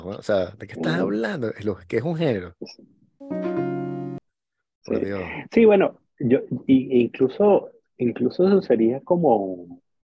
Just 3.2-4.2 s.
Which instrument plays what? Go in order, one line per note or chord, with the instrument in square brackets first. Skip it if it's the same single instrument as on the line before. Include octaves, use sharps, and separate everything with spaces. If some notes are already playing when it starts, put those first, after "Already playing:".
Already playing: [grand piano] C#4
[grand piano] F#3 [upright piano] D#4
[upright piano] F4
[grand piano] C#3 [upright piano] F4